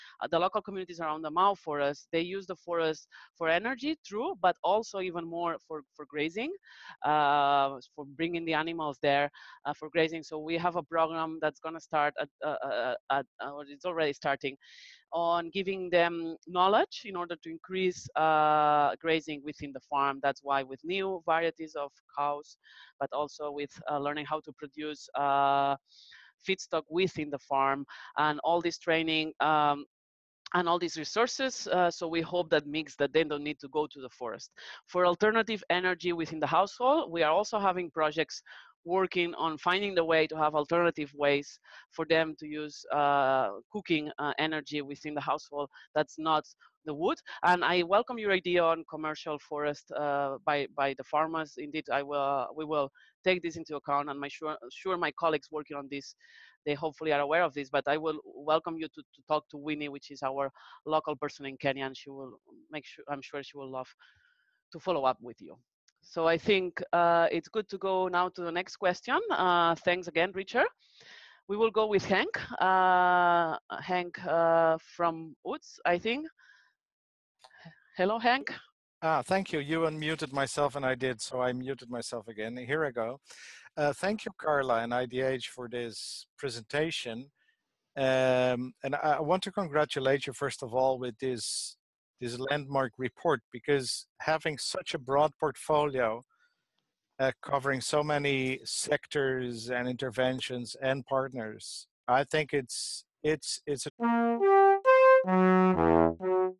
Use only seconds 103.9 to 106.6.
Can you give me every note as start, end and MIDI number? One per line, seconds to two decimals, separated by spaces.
104.02 104.34 58
104.40 104.74 67
104.86 105.18 72
105.27 105.74 54
105.75 106.07 40
106.21 106.46 54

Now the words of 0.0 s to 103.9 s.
the local communities around the Mau forest they use the forest for energy, true, but also even more for for grazing, uh, for bringing the animals there uh, for grazing. So we have a program that's going to start at, uh, at or it's already starting on giving them knowledge in order to increase uh, grazing within the farm. That's why with new varieties of cows, but also with uh, learning how to produce uh, feedstock within the farm and all this training um, and all these resources. Uh, so we hope that makes that they don't need to go to the forest. For alternative energy within the household, we are also having projects working on finding the way to have alternative ways for them to use uh, cooking uh, energy within the household that's not the wood. And I welcome your idea on commercial forest uh, by by the farmers. Indeed, I will we will take this into account, and my sure sure my colleagues working on this, they hopefully are aware of this. But I will welcome you to, to talk to Winnie, which is our local person in Kenya, and she will make sure I'm sure she will love to follow up with you. So I think uh, it's good to go now to the next question. Uh, thanks again, Richard. We will go with Hank. Uh, Hank uh, from UTZ, I think. Hello, Hank. Ah, thank you. You unmuted myself and I did, so I muted myself again. Here I go. Uh, thank you, Carla and IDH for this presentation. Um, and I want to congratulate you, first of all, with this, this landmark report, because having such a broad portfolio uh, covering so many sectors and interventions and partners, I think it's, it's, it's a